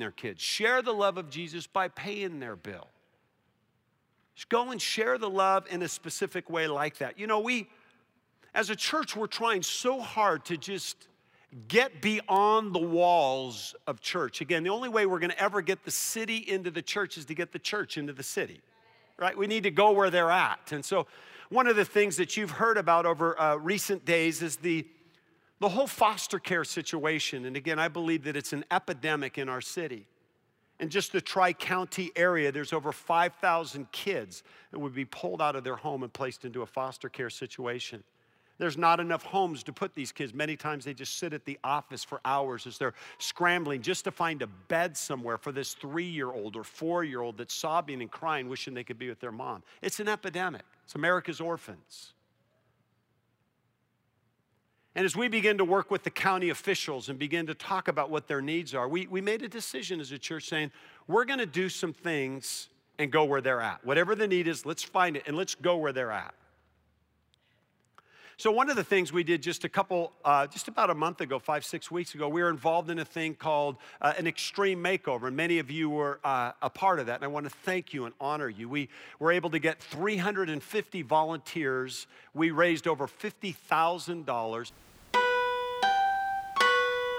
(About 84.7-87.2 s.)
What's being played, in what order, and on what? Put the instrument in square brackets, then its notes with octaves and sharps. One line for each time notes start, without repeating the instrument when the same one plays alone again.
[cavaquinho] B4
G5
B4 C#6